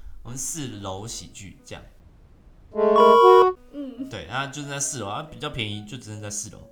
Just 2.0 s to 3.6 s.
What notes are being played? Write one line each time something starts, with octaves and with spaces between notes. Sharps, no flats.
G#3 A3
A#4 B5 C#6
F#4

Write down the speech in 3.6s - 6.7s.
嗯。对，然后就是在四楼啊，比较便宜，就只能在四楼。